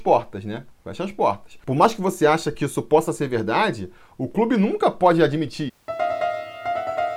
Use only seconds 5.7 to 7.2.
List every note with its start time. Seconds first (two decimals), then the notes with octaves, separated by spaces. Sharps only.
5.88 E5
5.99 D#5 F5
6.10 E5
6.21 D#5 F5
6.65 F5
6.75 E5 F#5
6.87 E5
6.97 D#5 F5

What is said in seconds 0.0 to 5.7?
portas, né? Fecha as portas. Por mais que você ache que isso possa ser verdade, o clube nunca pode admitir